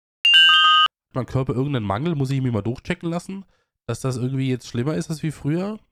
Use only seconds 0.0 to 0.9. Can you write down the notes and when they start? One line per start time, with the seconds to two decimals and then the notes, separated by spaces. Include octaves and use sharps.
0.25 F7
0.34 G6 F#7
0.49 D#6 G7
0.64 D#6